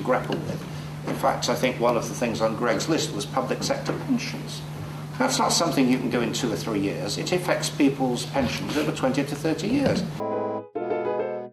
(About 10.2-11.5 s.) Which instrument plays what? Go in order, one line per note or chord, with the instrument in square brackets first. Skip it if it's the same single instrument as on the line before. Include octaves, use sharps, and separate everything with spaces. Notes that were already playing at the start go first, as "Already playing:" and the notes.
Already playing: [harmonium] A2 G#3 C4 E4
[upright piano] G#4 B4
[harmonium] B2 G#3 B3 [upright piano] F4 A4
[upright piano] F4 A4
G#4 B4
A4 C5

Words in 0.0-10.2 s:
grapple with. In fact, I think one of the things on Greg's list was public sector pensions. That's not something you can do in two or three years. It affects people's pensions over 20 to 30 years.